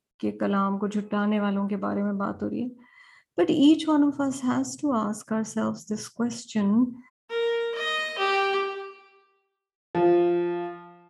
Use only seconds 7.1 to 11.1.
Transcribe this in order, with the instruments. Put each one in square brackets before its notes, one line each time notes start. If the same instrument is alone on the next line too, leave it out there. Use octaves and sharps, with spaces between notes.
[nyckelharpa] A#4
D#5
G4
[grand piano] F3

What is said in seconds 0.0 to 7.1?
کے کلام کو جھٹانے والوں کے بارے میں بات ہو رہی ہے but each one of us has to ask ourself this question